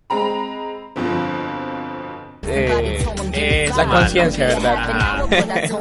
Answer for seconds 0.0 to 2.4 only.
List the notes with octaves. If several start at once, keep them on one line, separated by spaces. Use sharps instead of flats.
G#3 C4 A#5 B5
G1 F2 B2 F3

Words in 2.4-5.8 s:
eh, es la conciencia, ¿verdad?